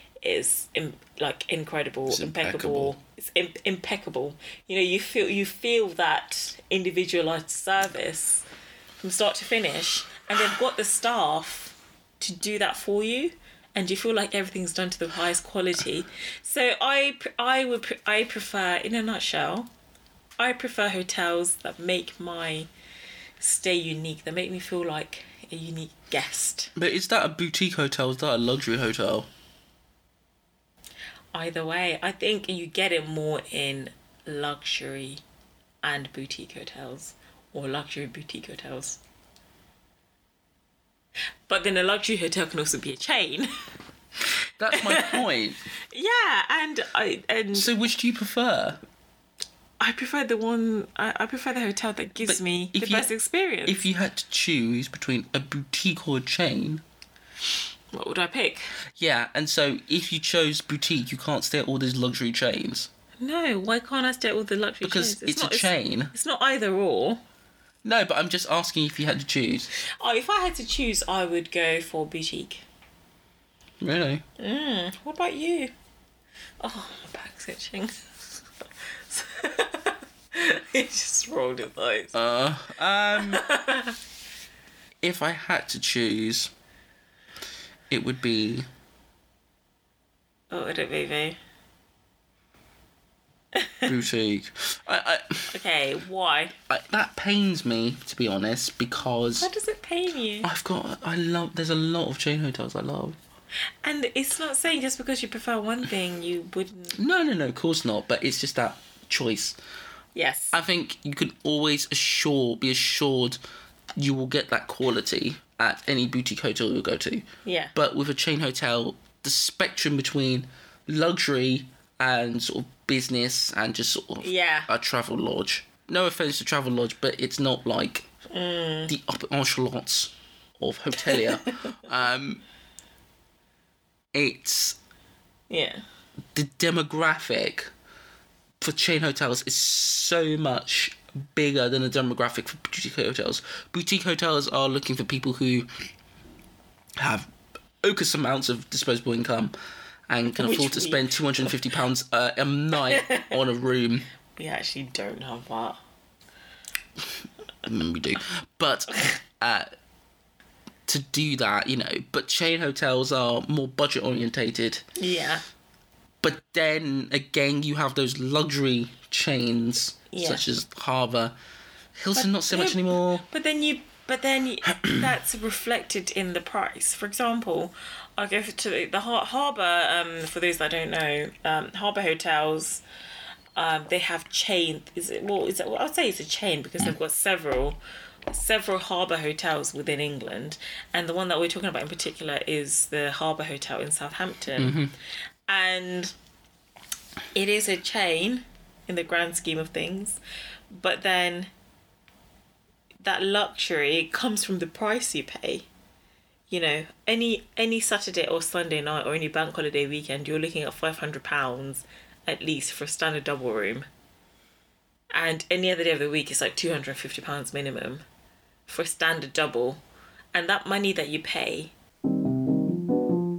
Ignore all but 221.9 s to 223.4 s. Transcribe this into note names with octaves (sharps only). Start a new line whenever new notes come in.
D#3 G3 C4
C3
D#3 G3 C4
F3
G#3 B3 D4 F#4
F3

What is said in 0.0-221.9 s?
is Im- like incredible, It's impeccable. It's Im- impeccable. You know, you feel you feel that individualized service from start to finish, and they've got the staff to do that for you and you feel like everything's done to the highest quality so i i would i prefer in a nutshell i prefer hotels that make my stay unique that make me feel like a unique guest But is that a boutique hotel? Is that a luxury hotel? Either way i think you get it more in luxury and boutique hotels or luxury boutique hotels but then a luxury hotel can also be a chain That's my point. yeah and i and So which do you prefer? I prefer the one. I, I prefer the hotel that gives But me the you- best experience. If you had to choose between a boutique or a chain, what would I pick? yeah, and so if you chose boutique, you can't stay at all these luxury chains. No, why can't I stay at all the luxury Because chains? Because it's, a not, chain. It's, not either or. No, but I'm just asking if you had to choose. Oh, if I had to choose, I would go for boutique. Really? Mm, what about you? Oh, my back's itching. he just rolled his eyes. Uh, um, if I had to choose, it would be What would it be, V? boutique. I, Okay, why? I, I, that pains me to be honest because How does it pain you? I've got I love. There's a lot of chain hotels I love. And it's not saying just because you prefer one thing, you wouldn't. No, no, no, of course not. But it's just that choice. Yes. I think you can always assure, be assured, you will get that quality at any boutique hotel you go to. yeah. But with a chain hotel, the spectrum between luxury and sort of business and just sort of Yeah. a travel lodge. No offense to travel lodge, but it's not like Mm. the upper echelons of hotelier. um, it's Yeah. the demographic for chain hotels is so much bigger than the demographic for boutique hotels. Boutique hotels are looking for people who have copious amounts of disposable income and can Which afford to we- spend two hundred and fifty pounds uh, a night on a room. We actually don't have that. I mean, we do, but uh, to do that, you know, but chain hotels are more budget orientated. Yeah. But then again, you have those luxury chains Yeah. such as Harbour, Hilton, not so much anymore. But then you, but then you, that's reflected in the price. For example, I go to the, the Har- harbour. Um, for those that don't know, um, harbour hotels. Um, they have chain. Is it well? Is it? Well, I'd say it's a chain because they've got several, several harbour hotels within England, and the one that we're talking about in particular is the Harbour Hotel in Southampton, and it is a chain in the grand scheme of things, but then that luxury comes from the price you pay. You know, any any Saturday or Sunday night or any bank holiday weekend, you're looking at five hundred pounds at least for a standard double room. And any other day of the week, it's like two hundred and fifty pounds minimum for a standard double, and that money that you pay